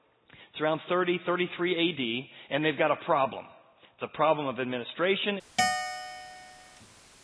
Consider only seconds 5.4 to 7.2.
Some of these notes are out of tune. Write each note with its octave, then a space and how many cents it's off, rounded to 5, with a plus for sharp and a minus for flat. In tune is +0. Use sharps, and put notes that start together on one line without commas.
D#5 -25 F#5 +0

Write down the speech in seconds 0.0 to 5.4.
It's around 30, 33 AD, and they've got a problem. It's a problem of administration.